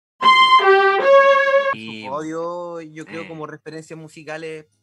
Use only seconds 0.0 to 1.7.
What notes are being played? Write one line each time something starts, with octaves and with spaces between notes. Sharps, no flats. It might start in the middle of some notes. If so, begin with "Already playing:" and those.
C6
G4
C#5